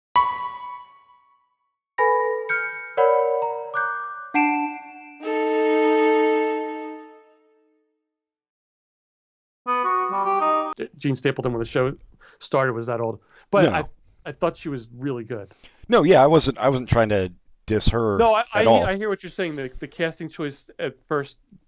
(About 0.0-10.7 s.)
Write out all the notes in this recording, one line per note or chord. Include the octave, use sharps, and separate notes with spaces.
B5 C#6
A4 B4 G#5 B5 A#6
F6 G6 C#7
A#4 C#5 D5 F#5 B5
A#5
D6 F#6 G6
D4 F#5 A5 C7 D7 E7
D#4 A4
B3
F#4
G3
G4
D#4